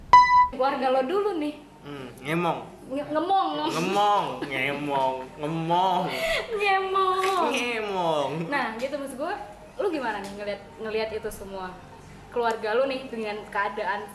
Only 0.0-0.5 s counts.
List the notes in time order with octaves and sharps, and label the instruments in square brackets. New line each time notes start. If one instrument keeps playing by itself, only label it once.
[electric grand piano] B5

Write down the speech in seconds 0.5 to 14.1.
keluarga lo dulu nih. hmm, ngemong Nge- ngemong, ngemong ngemong ngemong. Ngemong. ngemong Nah, gitu mas gue, lu gimana nih ngeliat ngeliat itu semua? Keluarga lu nih dengan keadaan